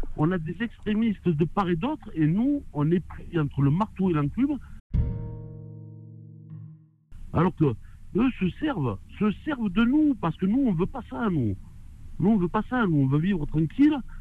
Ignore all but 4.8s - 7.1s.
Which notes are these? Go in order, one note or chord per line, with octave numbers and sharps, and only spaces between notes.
A2 D#3